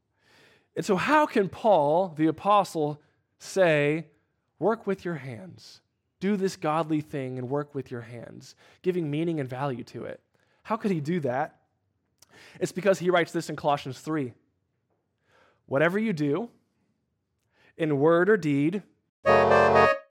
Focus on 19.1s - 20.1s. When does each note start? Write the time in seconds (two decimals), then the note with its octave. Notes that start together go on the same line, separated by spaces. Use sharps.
19.26 F#2 C#3 F#3 A3 C#5 D#5
19.50 C5 D5
19.74 C#5 D#5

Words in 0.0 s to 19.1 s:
And so how can Paul, the apostle, say, "Work with your hands"? Do this godly thing and work with your hands, giving meaning and value to it. How could he do that? It's because he writes this in Colossians 3. Whatever you do, in word or deed,